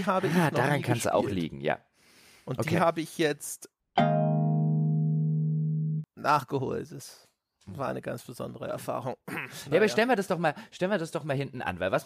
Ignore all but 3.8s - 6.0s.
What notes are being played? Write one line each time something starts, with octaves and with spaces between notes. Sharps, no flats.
D#3 G#3 A#3 D#5 F5 G5